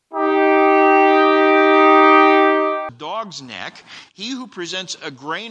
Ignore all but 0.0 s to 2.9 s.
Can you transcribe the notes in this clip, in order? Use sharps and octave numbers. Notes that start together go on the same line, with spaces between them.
D#4 G4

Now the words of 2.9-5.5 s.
dog's neck. He who presents a grain